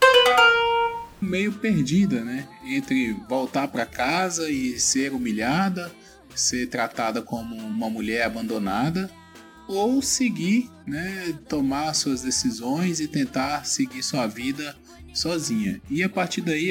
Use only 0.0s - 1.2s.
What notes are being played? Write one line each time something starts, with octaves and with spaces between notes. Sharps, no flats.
C5
B4
B3
A#4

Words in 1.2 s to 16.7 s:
meio perdida, né? Entre voltar para casa e ser humilhada, ser tratada como uma mulher abandonada ou seguir, né, tomar suas decisões e tentar seguir sua vida sozinha. E a partir daí